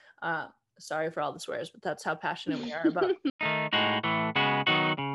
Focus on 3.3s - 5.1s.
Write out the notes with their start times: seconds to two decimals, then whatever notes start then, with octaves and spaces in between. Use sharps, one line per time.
3.41 D#3 A3 D#4
3.73 A2 G#3 D#4 F#4
4.04 A2 E3 A3
4.36 C#3 G#3 B3 F#4
4.67 D#3 F#3 B3 D#4 F#4
4.98 C#3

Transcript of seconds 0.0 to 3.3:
Uh, sorry for all the swears, but that's how passionate we are about